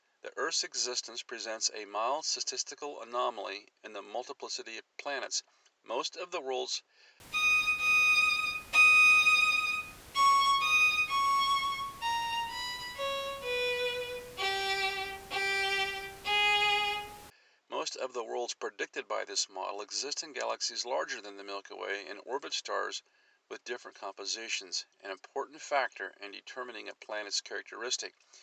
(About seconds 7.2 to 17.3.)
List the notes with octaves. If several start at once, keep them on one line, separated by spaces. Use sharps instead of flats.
D#6
D#6
D#6
C#6
D#6
C#6
A#5
B5
C#5
B4
G4
G4
G#4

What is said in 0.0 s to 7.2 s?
the Earth's existence presents a mild statistical anomaly in the multiplicity of planets. Most of the worlds